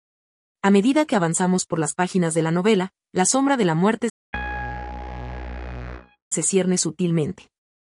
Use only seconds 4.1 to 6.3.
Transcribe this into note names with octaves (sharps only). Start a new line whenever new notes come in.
B1 G#5